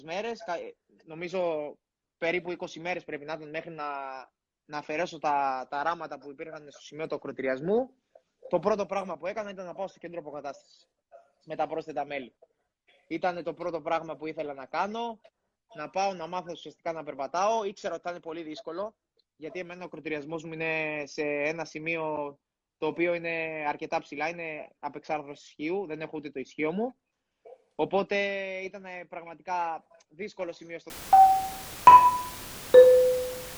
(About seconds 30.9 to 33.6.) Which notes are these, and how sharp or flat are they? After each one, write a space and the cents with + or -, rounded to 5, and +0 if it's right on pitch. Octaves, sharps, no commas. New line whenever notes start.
G5 -40
B5 +10
B4 +40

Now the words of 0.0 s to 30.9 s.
μέρες, νομίζω περίπου 20 μέρες πρέπει να ήταν μέχρι να, να αφαιρέσω τα, τα ράματα που υπήρχαν στο σημείο του ακροτηριασμού. Το πρώτο πράγμα που έκανα ήταν να πάω στο κέντρο αποκατάστασης με τα πρόσθετα μέλη. Ήταν το πρώτο πράγμα που ήθελα να κάνω, να πάω να μάθω ουσιαστικά να περπατάω. Ήξερα ότι θα είναι πολύ δύσκολο, γιατί εμένα ο ακροτηριασμός μου είναι σε ένα σημείο το οποίο είναι αρκετά ψηλά, είναι απεξάρτητος ισχύου, δεν έχω ούτε το ισχύο μου. Οπότε ήταν πραγματικά δύσκολο σημείο στο